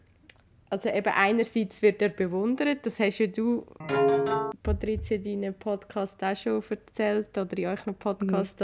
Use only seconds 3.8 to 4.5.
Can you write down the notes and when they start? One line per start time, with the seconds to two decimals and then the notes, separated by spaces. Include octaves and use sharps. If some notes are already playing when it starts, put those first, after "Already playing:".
Already playing: D#3
3.89 C#3 F4
4.08 A#3
4.26 A3